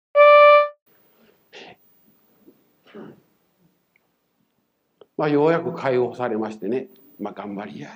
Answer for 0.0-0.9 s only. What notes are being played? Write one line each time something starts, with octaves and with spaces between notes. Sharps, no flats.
D5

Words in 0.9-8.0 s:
てまあようやく解放されましてね。まあ頑張りや。